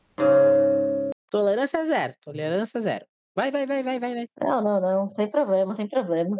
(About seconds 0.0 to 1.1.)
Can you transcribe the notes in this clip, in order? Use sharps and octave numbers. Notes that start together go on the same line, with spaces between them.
G#2 C#3